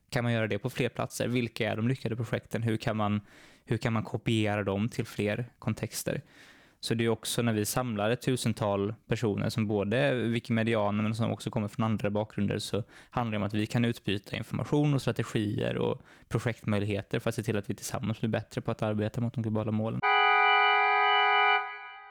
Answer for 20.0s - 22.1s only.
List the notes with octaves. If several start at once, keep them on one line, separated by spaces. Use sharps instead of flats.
G#4 F#5 G5 B5 F#6